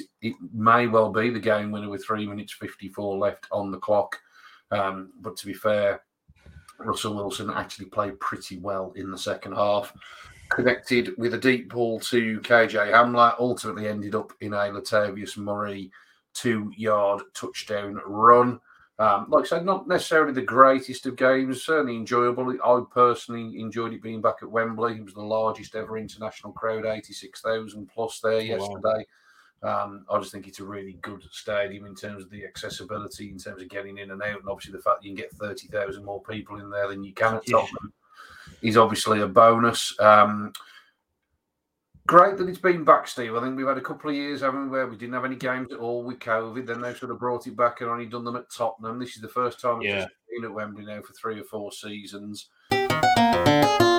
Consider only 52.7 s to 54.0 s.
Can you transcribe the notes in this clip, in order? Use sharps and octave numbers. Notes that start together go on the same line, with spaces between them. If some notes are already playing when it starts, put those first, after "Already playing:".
G4
D#3
F#5
A#3
F2
D3
G#4
F4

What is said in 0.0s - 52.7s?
it may well be the game winner with three minutes 54 left on the clock. Um, but to be fair, Russell Wilson actually played pretty well in the second half. Connected with a deep ball to KJ Hamler, ultimately ended up in a Latavius Murray two yard touchdown run. Um, like I said, not necessarily the greatest of games, certainly enjoyable. I personally enjoyed it being back at Wembley. It was the largest ever international crowd, 86,000 plus there yesterday. Wow. Um, I just think it's a really good stadium in terms of the accessibility, in terms of getting in and out, and obviously the fact you can get thirty thousand more people in there than you can at Tottenham is obviously a bonus. Um, great that it's been back, Steve. I think we've had a couple of years, haven't we, where we didn't have any games at all with COVID. Then they sort of brought it back and only done them at Tottenham. This is the first time yeah. it's been at Wembley now for three or four seasons.